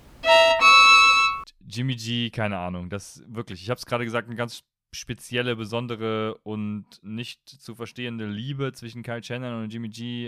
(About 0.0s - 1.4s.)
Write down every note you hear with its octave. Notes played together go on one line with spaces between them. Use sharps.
E5 A#5
C#6 E6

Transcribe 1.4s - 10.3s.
Jimmy G, keine Ahnung, das wirklich, ich habe es gerade gesagt, eine ganz spezielle, besondere und nicht zu verstehende Liebe zwischen Kyle Shannon und Jimmy G.